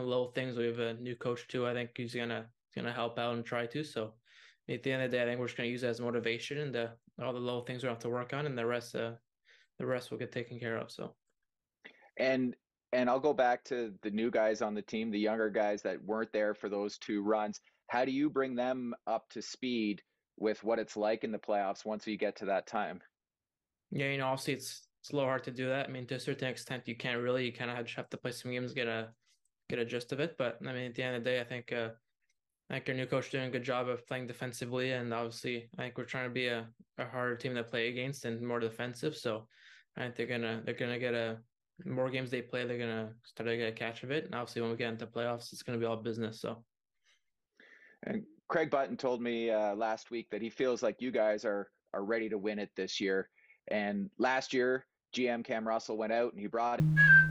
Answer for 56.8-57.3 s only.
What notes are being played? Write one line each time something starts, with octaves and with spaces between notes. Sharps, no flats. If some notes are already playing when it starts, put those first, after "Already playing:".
Already playing: D#3
G#6
G6